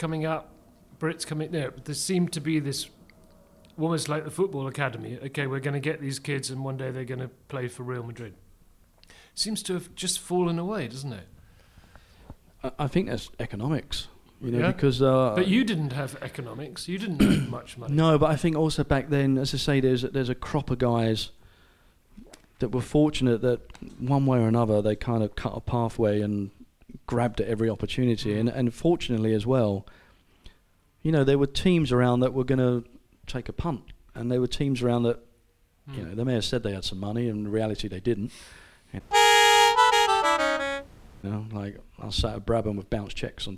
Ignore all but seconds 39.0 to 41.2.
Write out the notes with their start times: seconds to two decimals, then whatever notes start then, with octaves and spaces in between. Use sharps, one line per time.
39.14 G#4 A#4
39.76 A4 B4
39.92 G#4 A#4
40.07 G4 A4
40.22 D4 E4
40.38 C#4 D#4
40.58 C#4